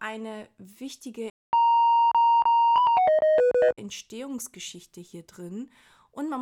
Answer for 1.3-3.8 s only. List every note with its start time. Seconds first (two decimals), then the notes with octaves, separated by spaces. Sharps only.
1.53 A#5
2.14 A#5
2.45 A#5
2.76 B5
2.87 A#5
2.97 F#5
3.07 D#5
3.23 D#5
3.38 B4
3.54 B4
3.62 D#5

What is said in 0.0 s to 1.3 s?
eine wichtige